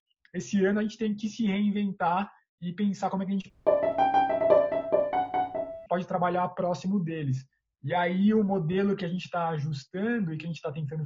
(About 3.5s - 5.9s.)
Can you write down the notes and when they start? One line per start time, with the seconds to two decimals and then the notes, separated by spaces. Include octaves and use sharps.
3.67 D5
3.83 E5
3.98 G5
4.14 G5
4.29 E5
4.41 E5
4.50 D5
4.72 E5
4.92 D5
5.13 F#5
5.34 F#5
5.55 E5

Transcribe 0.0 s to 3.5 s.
Esse ano a gente tem que se reinventar e pensar como é que a gente